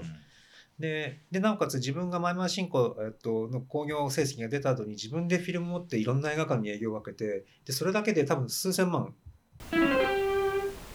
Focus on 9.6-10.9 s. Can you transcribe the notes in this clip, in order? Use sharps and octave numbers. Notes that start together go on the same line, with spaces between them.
E4
C#4
C5
G4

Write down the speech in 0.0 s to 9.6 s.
うんで、で、なおかつ自分が前々進行、えっと、の興行成績が出た後に自分でフィルム持っていろんな映画館に営業を分けて、で、それだけで多分数千万